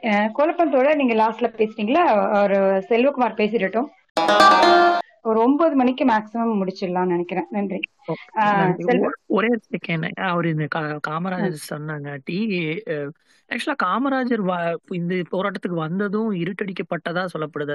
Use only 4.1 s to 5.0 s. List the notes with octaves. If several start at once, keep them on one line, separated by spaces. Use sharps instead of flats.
E3
G#3
G4
F#3
F4